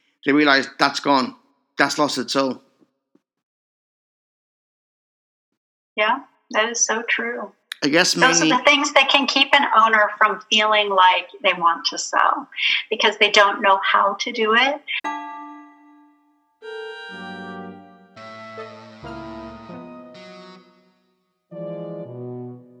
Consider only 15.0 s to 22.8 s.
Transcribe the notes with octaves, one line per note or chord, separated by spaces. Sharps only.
D4 F5 A5 D6
A4 A#4 G5
G2 F#3 A#3 G4
A2 C#5 E5
A4 D#5
C#2 G#3 A#3 E4 A#5 D#6 F6
F3 B3 D#5
F#3
E3 F3 G#3 D5
B2